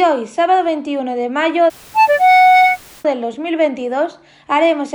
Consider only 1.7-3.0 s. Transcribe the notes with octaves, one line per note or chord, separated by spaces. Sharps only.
A5
D5
F#5